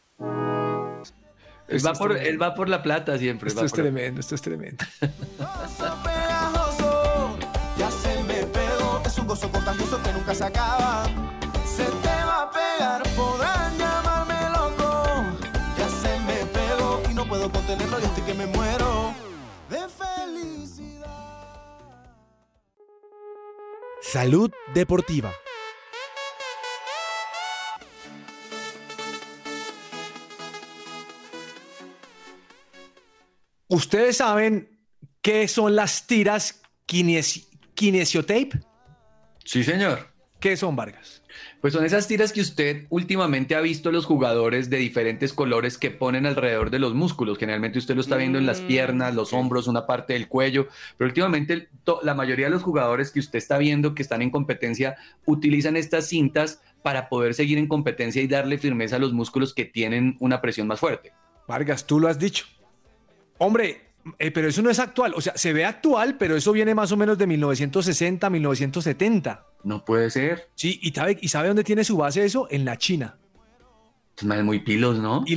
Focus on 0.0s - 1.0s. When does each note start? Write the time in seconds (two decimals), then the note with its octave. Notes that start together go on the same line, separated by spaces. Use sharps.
0.21 B2 E3 G#3 D#4 F#4 G#4